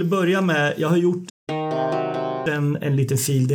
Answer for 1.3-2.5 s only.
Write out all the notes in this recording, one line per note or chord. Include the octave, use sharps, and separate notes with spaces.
D#3 A#4
C3
F#3
C3